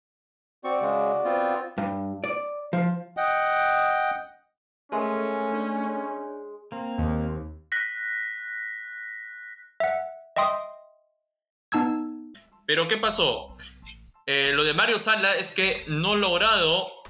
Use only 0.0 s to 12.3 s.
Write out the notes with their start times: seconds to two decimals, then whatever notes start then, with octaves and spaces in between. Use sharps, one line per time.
0.64 C4 F#4 D5 C#6
0.81 C#3 G#3
1.25 B3 C4 F4
1.78 G2
2.24 D5
2.73 F3
3.17 D#5 F#5 G5
4.92 G#3 A3 C#4 A4 A#4 E5
5.52 D4 C#5
6.72 A#3 C4
6.98 D#2
7.72 F#6 A#6 B6
9.80 E5 F#5
10.36 D#5 E5 G5 C6 D#6
11.72 B3 D#4 A5 E6 G#6